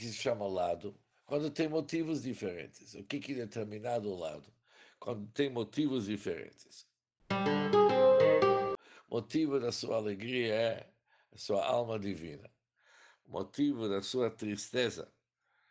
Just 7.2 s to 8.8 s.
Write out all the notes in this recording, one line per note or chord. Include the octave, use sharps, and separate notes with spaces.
G3
D3
G#4
C4
D#3
G4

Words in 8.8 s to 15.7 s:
Motivo da sua alegria é a sua alma divina. Motivo da sua tristeza